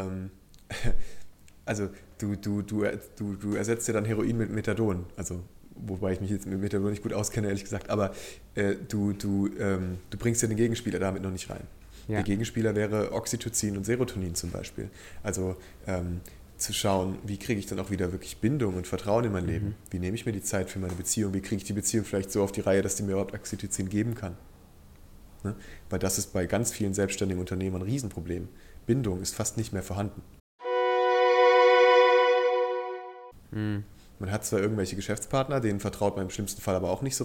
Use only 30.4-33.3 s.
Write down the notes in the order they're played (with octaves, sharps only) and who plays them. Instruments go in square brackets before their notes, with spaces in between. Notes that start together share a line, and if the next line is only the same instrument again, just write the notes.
[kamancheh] F#4 B4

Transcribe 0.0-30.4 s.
ähm, also du, du, du, du, du ersetzt ja dann Heroin mit Methadon. Also wobei ich mich jetzt mit Methadon nicht gut auskenne, ehrlich gesagt, aber äh, du, du, ähm, du bringst ja den Gegenspieler damit noch nicht rein. Ja. Der Gegenspieler wäre Oxytocin und Serotonin zum Beispiel. Also ähm, zu schauen, wie kriege ich dann auch wieder wirklich Bindung und Vertrauen in mein mhm. Leben? Wie nehme ich mir die Zeit für meine Beziehung? Wie kriege ich die Beziehung vielleicht so auf die Reihe, dass die mir überhaupt Oxytocin geben kann? Ne? Weil das ist bei ganz vielen selbstständigen Unternehmern ein Riesenproblem. Bindung ist fast nicht mehr vorhanden.